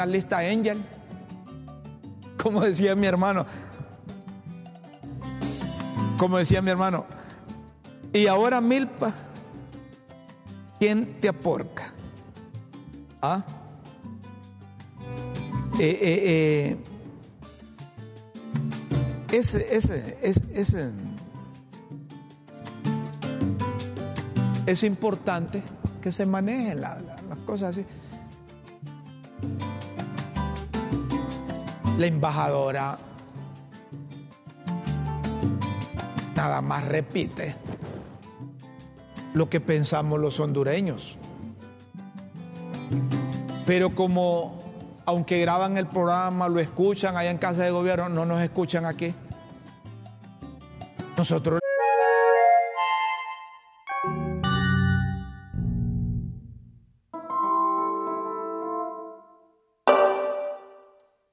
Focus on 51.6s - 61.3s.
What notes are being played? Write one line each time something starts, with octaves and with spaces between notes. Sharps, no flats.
C#5
A#4 G#5
A#4 C#5 F#5
F5
A5 A#5 C6
C#5 G5 C#6
D#2 F#3
C2 F#2 G4 F#6 A6 A#6
F1 A#1
E4
C6
G3
A4
E4
A4
F4
G4 D5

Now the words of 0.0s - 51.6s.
la lista Angel. Como decía mi hermano. Como decía mi hermano. Y ahora Milpa, ¿quién te aporca? ¿Ah? Eh, eh, eh, ese, ese, ese, es importante que se manejen las cosas así. La embajadora nada más repite lo que pensamos los hondureños. Pero como, aunque graban el programa, lo escuchan allá en casa de gobierno, no nos escuchan aquí. Nosotros